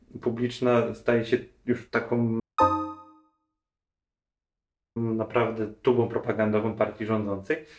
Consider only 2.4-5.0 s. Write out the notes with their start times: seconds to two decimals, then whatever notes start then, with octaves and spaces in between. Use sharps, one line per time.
2.58 F#2 D#4 C5 A5 D#6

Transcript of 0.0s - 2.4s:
publiczna staje się już taką